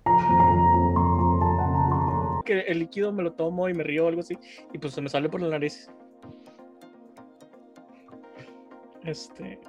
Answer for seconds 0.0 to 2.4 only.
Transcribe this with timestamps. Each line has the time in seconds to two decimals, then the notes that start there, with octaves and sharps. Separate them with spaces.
0.06 F3 A#5
0.29 F2
0.40 A#5
0.52 F2
0.73 F2 A#5
0.96 F2 C6
1.18 F2 A#5
1.41 F2 A5
1.58 F#5
1.64 C#3
1.74 A#5
1.86 F3
1.91 C6
2.08 F3 A#5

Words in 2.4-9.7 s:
que el líquido me lo tomo y me río o algo así, y pues se me sale por la nariz. Este.